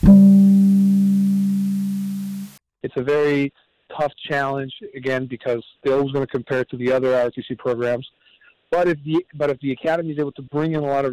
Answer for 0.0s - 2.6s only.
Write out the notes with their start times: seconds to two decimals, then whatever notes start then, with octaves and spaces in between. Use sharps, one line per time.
0.03 C#3 G3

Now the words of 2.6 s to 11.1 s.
It's a very tough challenge again because they're always going to compare it to the other ROTC programs. But if the but if the academy is able to bring in a lot of